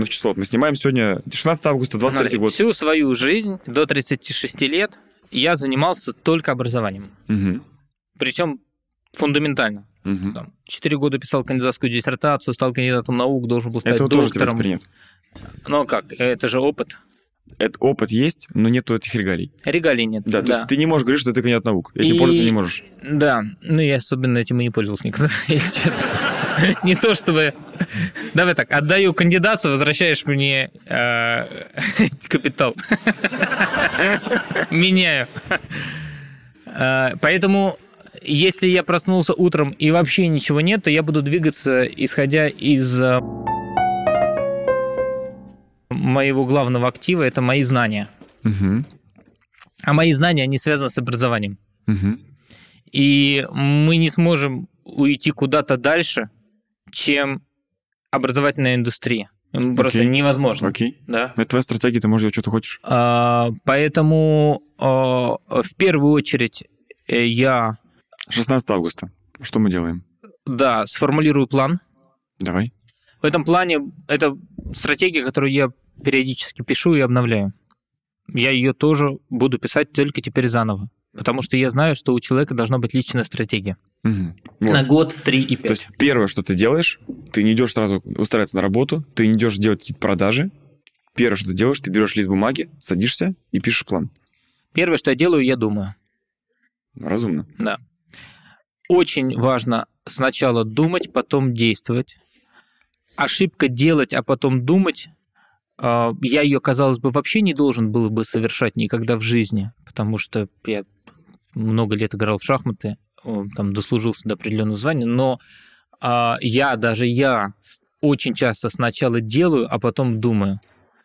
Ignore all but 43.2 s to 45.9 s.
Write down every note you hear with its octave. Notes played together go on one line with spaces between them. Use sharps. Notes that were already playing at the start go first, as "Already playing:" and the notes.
Already playing: C2 A#2 A3 C#4
A5
F#5
D#5
F5
D#5
C#5
C5
C5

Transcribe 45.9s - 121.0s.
моего главного актива, это мои знания. Мгм. А мои знания, они связаны с образованием. Мгм. И мы не сможем уйти куда-то дальше, чем образовательная индустрия. М, Просто Окей. невозможно. Окей. Да? Это твоя стратегия, ты можешь делать, что ты хочешь. А, поэтому а, в первую очередь э, я 16 августа. Что мы делаем? Да, сформулирую план. Давай. В этом плане это стратегия, которую я периодически пишу и обновляю. Я ее тоже буду писать только теперь заново. Потому что я знаю, что у человека должна быть личная стратегия. Мгм. Вот. На год, три и То пять. есть первое, что ты делаешь, ты не идешь сразу устраиваться на работу, ты не идешь делать какие-то продажи. Первое, что ты делаешь, ты берешь лист бумаги, садишься и пишешь план. Первое, что я делаю, я думаю. Разумно. Да. Очень важно сначала думать, потом действовать. Ошибка делать, а потом думать, э, я ее, казалось бы, вообще не должен был бы совершать никогда в жизни, потому что я много лет играл в шахматы, там дослужился до определенного звания, но а, я, даже я, очень часто сначала делаю, а потом думаю.